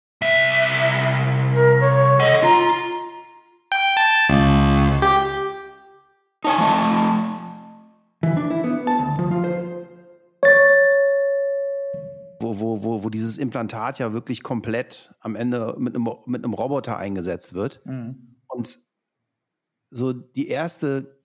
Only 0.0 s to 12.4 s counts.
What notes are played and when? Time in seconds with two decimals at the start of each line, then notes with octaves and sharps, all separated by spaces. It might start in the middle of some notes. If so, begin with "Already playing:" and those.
0.22 C2 E5
1.53 A#4
1.80 C#5
2.20 A4 D#5 F#5
2.43 F4 A#5
3.72 G5
3.97 A5
4.29 C#2
5.02 G4
6.44 D#4 C#5 G#5 A5
6.58 F3 A3 A5
8.23 E3
8.37 D4
8.50 E4
8.64 B3
8.87 A5
8.99 D2
9.19 F3
9.31 F4
9.44 C5
10.43 C#5 A6